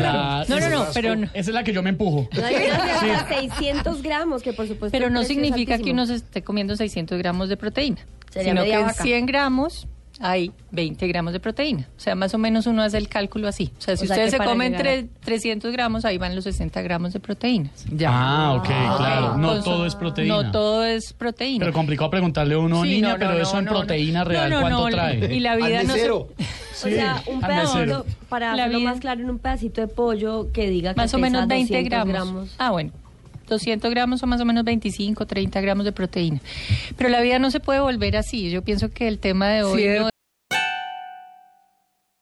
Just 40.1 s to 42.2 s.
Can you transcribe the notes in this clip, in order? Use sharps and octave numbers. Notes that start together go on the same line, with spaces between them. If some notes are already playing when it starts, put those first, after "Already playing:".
F#5 G5 A5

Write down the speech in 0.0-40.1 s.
gramos. No, no, no, Esa pero no. es la que yo me empujo. No, hay unas de hasta 600 gramos, que por supuesto. Pero no significa que uno se esté comiendo 600 gramos de proteína, Sería sino que vaca. 100 gramos hay 20 gramos de proteína. O sea, más o menos uno hace el cálculo así. O sea, si O ustedes se comen llegar a- tre- 300 gramos, ahí van los 60 gramos de proteínas. Ya. Ah, ok, claro. No Entonces, todo es proteína. No todo es proteína. Pero complicado preguntarle a uno, Sí, niña, no, pero no, eso no, en no, proteína no. real, No, no, ¿cuánto no, trae? Y la vida no se- O sea, un pedacito, para hacerlo vida- más claro, en un pedacito de pollo que diga que más o menos 20 200 gramos. Ah, bueno. 200 gramos son más o menos 25, 30 gramos de proteína. Pero la vida no se puede volver así. Yo pienso que el tema de hoy no ¿Cierto?